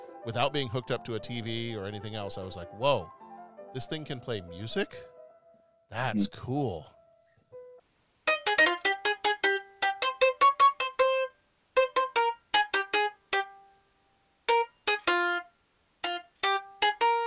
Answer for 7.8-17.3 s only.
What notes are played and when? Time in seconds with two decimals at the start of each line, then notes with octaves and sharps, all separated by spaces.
8.27 D#5
8.47 G#4
8.58 D#4
8.66 F4
8.85 G4
9.05 G#4
9.24 G#4
9.44 G4
9.82 G4
10.02 C5
10.21 C5
10.41 C#5
10.60 C#5
10.80 C5
10.99 C5
11.77 C5
11.96 C5
12.16 A#4
12.54 G#4
12.74 G4
12.94 G#4
13.33 G4
14.49 A#4
14.88 G#4
15.07 F4
16.04 F4
16.43 G4
16.82 G#4
17.01 A#4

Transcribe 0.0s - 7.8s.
without being hooked up to a TV or anything else. I was like, whoa, this thing can play music? That's mm. cool.